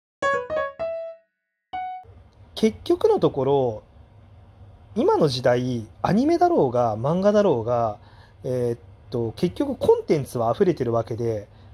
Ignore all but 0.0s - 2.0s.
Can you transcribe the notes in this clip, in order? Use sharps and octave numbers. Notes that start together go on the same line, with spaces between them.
C#5
B4
D#5
C#5
E5
F#5